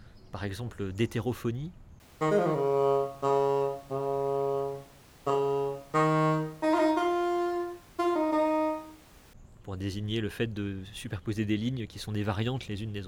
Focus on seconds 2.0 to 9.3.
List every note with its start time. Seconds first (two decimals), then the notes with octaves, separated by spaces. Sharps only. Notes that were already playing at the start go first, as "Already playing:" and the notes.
2.21 D#3
2.31 G#3
2.39 F3
2.46 D#3
2.55 C#3
3.23 C#3
3.91 C#3
5.27 C#3
5.94 D#3
6.62 D#4
6.74 F4
6.79 D#4
6.97 F4
7.99 F4
8.16 D#4
8.32 D#4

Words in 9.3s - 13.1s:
pour désigner le fait de superposer des lignes qui sont des variantes les unes des